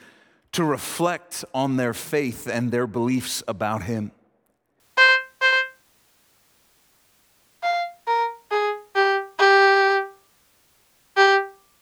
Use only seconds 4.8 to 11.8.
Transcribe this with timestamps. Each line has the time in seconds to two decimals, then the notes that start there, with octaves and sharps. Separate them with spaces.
4.97 C5
5.42 C5
7.63 F5
8.07 A#4
8.51 G#4
8.95 G4
9.39 G4
11.17 G4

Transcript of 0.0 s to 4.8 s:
to reflect on their faith and their beliefs about him.